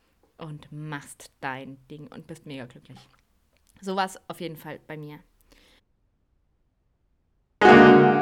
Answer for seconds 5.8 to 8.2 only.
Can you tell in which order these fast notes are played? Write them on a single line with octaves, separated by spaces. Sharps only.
G#3 F#4 A#3 D3